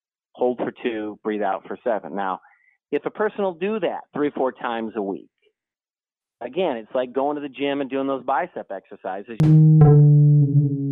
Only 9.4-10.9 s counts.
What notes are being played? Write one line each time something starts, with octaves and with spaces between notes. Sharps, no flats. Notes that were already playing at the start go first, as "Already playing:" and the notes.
Already playing: D#3
D3
C#3
D3
C#3